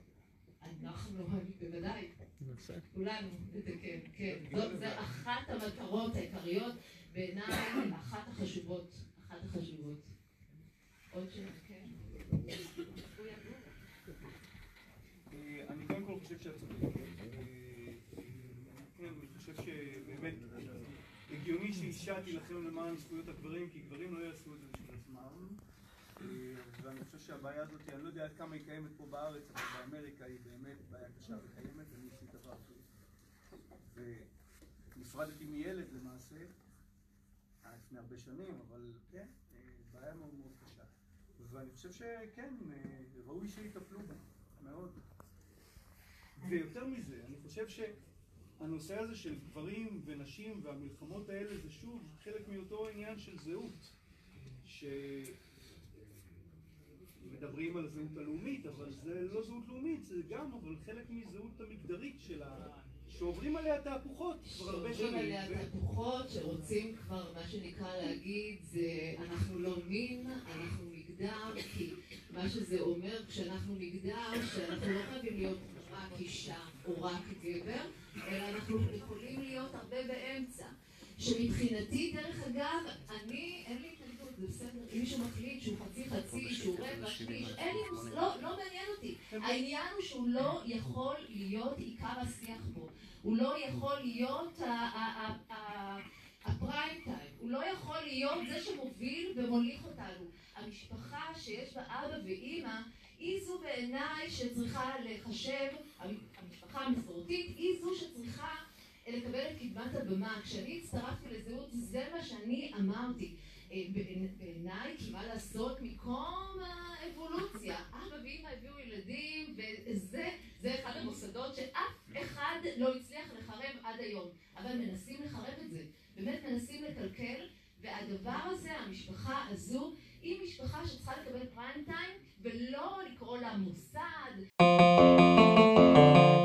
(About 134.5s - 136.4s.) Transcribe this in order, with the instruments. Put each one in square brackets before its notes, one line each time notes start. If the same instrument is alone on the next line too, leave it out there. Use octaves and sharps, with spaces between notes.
[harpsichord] F3
F3
F2
F3
A3
A3
F2
D3
F3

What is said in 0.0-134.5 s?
אנחנו, בוודאי, כולנו נתקן, כן. זו אחת המטרות העיקריות, בעיניי אחת החשובות, אחת החשובות. עוד שאלה, כן. אני קודם כל חושב שאת צודקת. כן, אני חושב שבאמת הגיוני שאישה תילחם למען זכויות הגברים, כי גברים לא יעשו את זה בשביל עצמם. ואני חושב שהבעיה הזאת, אני לא יודע עד כמה היא קיימת פה בארץ, אבל באמריקה היא באמת בעיה קשה וקיימת, אני עשיתי דבר כזה. ונפרדתי מילד למעשה, לפני הרבה שנים, אבל כן, בעיה מאוד מאוד קשה. ואני חושב שכן, ראוי שיטפלו בה, מאוד. ויותר מזה, אני חושב שהנושא הזה של גברים ונשים והמלחמות האלה זה שוב חלק מאותו עניין של זהות. ש... מדברים על הזהות הלאומית, אבל זה לא זהות לאומית, זה גם, אבל חלק מזהות המגדרית של ה... שעוברים עליה תהפוכות כבר הרבה שנים. שעוברים עליה תהפוכות, שרוצים כבר, מה שנקרא להגיד, זה אנחנו לא מין, אנחנו מגדר, כי מה שזה אומר כשאנחנו מגדר, שאנחנו לא חייבים להיות רק אישה או רק גבר, אלא אנחנו יכולים להיות הרבה באמצע. שמבחינתי, דרך אגב, אני, אין לי התנגדות, זה בסדר, אם מישהו מחליט שהוא חצי חצי, שהוא רבע, שליש, אין לי. לא, לא מעניין אותי. העניין הוא שהוא לא יכול להיות עיקר השיח פה. הוא לא יכול להיות הפריים טיים. הוא לא יכול להיות זה שמוביל ומוליך אותנו. המשפחה שיש בה אבא ואימא, היא זו בעיניי שצריכה לחשב, המשפחה המסורתית, היא זו שצריכה לקבל את קדמת הבמה. כשאני הצטרפתי לזהות, זה מה שאני אמרתי. בעיניי, כי מה לעשות, מקום האבולוציה. אבא ואמא הביאו ילדים, וזה אחד המוסדות שאף אחד לא הצליח לחרב עד היום. אבל מנסים לחרב את זה. באמת מנסים לקלקל, והדבר הזה, המשפחה הזו, היא משפחה שצריכה לקבל פריים טיים, ולא לקרוא לה מוסד,